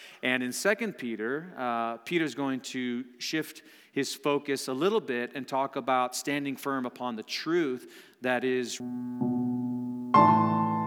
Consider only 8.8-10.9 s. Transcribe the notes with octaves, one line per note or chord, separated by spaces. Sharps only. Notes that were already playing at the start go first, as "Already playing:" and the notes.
Already playing: B2
B2
A2 E3 A5 C6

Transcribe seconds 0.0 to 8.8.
And in Second Peter, uh, Peter's going to shift his focus a little bit and talk about standing firm upon the truth that is